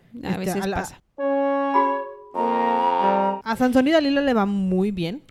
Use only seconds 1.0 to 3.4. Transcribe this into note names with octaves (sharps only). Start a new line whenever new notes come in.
C#4 C#5
F#4 G#4 B5
F2 A#3 A#5
G3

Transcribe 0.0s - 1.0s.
a este, veces a, la- pasa.